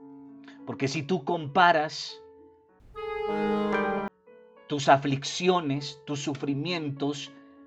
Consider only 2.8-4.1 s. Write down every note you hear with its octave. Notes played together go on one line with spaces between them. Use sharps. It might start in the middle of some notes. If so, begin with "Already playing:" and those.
G#4 A4
D#3 G#3
G3 G5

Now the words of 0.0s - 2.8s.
Porque si tú comparas